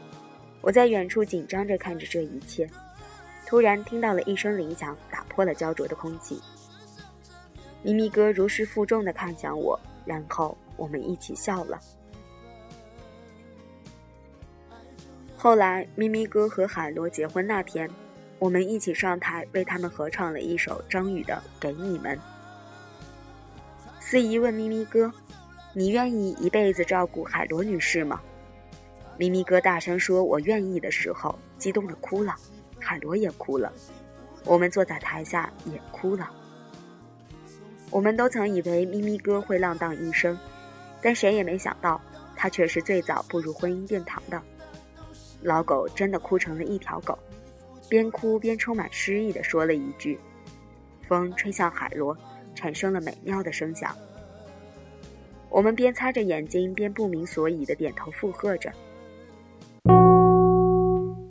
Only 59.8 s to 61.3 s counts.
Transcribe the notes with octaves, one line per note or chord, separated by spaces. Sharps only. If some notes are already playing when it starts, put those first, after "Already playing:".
A#1 F#4